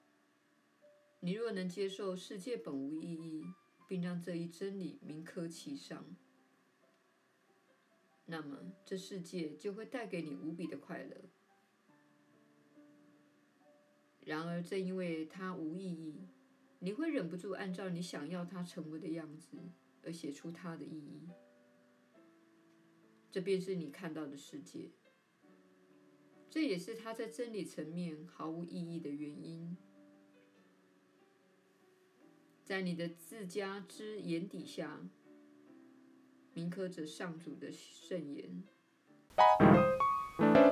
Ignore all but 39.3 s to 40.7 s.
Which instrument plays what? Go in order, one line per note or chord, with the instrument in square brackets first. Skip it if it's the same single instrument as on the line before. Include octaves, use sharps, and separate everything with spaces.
[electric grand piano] D#5 F#5 G#5 A#5 B5
C#2 A2 D#3 F3 G3 G#3
C5 D#6
C#6
E3 A3 D4
C#4 D4 B4 C5 D5 E5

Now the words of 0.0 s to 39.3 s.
你若能接受世界本无意义，并让这一真理铭刻其上，那么这世界就会带给你无比的快乐。然而，正因为它无意义。你会忍不住按照你想要它成为的样子而写出它的意义，这便是你看到的世界。这也是它在真理层面毫无意义的原因。在你的自家之眼底下，铭刻着上主的圣言。